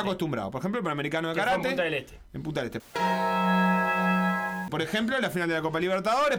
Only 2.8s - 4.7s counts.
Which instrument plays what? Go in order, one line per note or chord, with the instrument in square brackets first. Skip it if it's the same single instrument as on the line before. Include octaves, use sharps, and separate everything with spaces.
[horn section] D#3 C5 E5 [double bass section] F#3 [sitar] A#4 [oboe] G#5